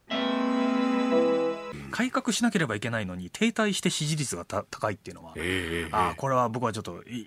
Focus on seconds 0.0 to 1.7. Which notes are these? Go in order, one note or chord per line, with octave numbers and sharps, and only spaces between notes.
G#3 A#3 C4 B4 E5 E6
E3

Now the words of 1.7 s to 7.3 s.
改革しなければいけないのに、停滞して支持率が高いっていうのは、えー、あこれは僕はちょっと、